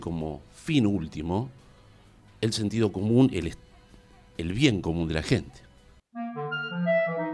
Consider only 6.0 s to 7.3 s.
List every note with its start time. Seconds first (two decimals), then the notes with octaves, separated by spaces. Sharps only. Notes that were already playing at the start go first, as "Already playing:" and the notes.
6.15 A#3
6.36 D3
6.52 F6
6.71 F3
6.86 E5
7.06 E3
7.18 D#4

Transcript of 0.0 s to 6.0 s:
como fin último el sentido común, el, el bien común de la gente.